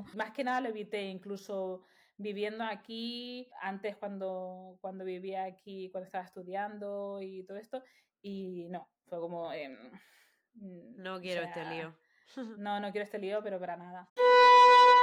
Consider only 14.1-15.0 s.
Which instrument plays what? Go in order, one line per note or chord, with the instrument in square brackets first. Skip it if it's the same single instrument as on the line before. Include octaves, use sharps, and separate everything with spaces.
[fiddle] B4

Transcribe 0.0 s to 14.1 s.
Más que nada lo evité, incluso viviendo aquí, antes cuando, cuando vivía aquí, cuando estaba estudiando y todo esto, y no, fue como... eh, mm, No o quiero sea, este lío. no, no quiero este lío, pero para nada.